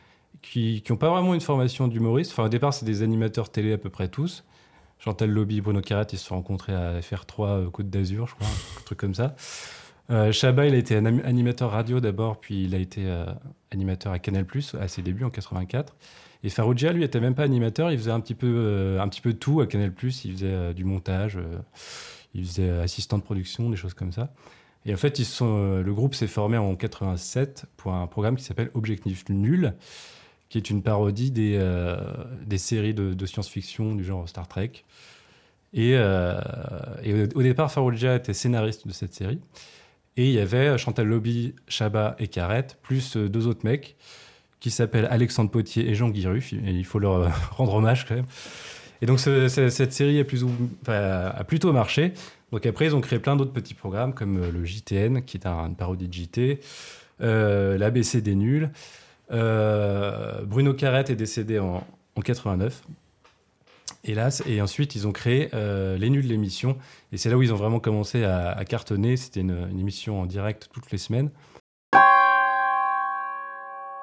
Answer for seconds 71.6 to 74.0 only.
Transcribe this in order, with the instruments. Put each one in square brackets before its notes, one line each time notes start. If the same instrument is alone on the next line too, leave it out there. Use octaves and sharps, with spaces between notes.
[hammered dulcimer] C#5 G5 C6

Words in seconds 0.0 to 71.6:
qui n'ont pas vraiment une formation d'humoriste. Enfin, au départ, c'est des animateurs télé à peu près tous. Chantal Lobby, Bruno Carrette, ils se sont rencontrés à FR3 euh, Côte d'Azur, je crois, un truc comme ça. Euh, il a été animateur radio d'abord, puis il a été euh, animateur à Canal+, à ses débuts en 84. Et Farrugia, lui, était même pas animateur, il faisait un petit peu, euh, un petit peu tout à Canal+, il faisait du montage, il faisait assistant de production, des choses comme ça. Et en fait, ils sont, le groupe s'est formé en 87 pour un programme qui s'appelle Objectif Nul, qui est une parodie des, euh, des séries de, science-fiction du genre Star Trek. Et, euh, au, départ, Farrugia était scénariste de cette série. Et il y avait Chantal Lobby, Chabat et Carrette, plus euh, deux autres mecs qui s'appellent Alexandre Potier et Jean Guiruf. Il faut leur rendre hommage quand même. Et donc ce- ce- cette série a, plus ou- a plutôt marché. Donc après, ils ont créé plein d'autres petits programmes comme le JTN, qui est un- une parodie de JT, euh, l'ABC des nuls. Euh, Bruno Carrette est décédé en, en 89. Hélas, et ensuite ils ont créé euh, Les Nuls de l'émission, et c'est là où ils ont vraiment commencé à, cartonner. C'était une, émission en direct toutes les semaines,